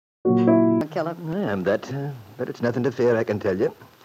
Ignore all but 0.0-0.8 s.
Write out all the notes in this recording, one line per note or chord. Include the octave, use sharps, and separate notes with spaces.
A#2 F#3 A#3 F#4
E4